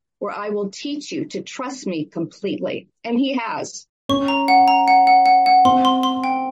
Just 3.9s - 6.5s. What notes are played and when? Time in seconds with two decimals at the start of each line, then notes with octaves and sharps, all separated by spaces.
4.09 C#4 C#6
4.28 A#5
4.48 F#5
4.68 A#5
4.88 F#5
5.07 F#5
5.26 F#5
5.46 F#5
5.65 C4 C6
5.85 C6
6.03 C6
6.24 G5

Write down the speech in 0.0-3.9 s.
where I will teach you to trust me completely. And he has.